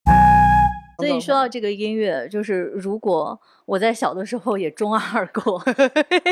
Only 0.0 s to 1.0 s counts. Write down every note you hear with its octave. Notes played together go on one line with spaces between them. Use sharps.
B1 D#3 F#3 G#5